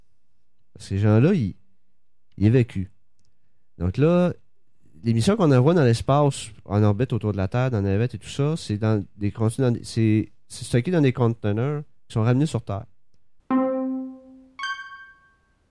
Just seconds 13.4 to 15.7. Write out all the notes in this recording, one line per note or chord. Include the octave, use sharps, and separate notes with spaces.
C4
C#6 G6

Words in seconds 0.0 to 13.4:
Ces gens-là, ils, ils évacuent. Donc là, les missions qu'on envoie dans l'espace, en orbite autour de la Terre, dans la navette et tout ça, c'est dans des c'est stocké dans des conteneurs qui sont ramenés sur Terre.